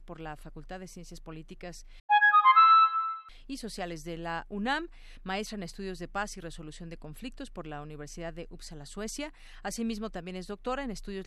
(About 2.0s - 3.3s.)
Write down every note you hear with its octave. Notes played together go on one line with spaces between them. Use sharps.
G#5
G#6
D#6
C6
E6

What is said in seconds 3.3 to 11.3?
y Sociales de la UNAM, maestra en Estudios de Paz y Resolución de Conflictos por la Universidad de Uppsala, Suecia. Asimismo, también es doctora en Estudios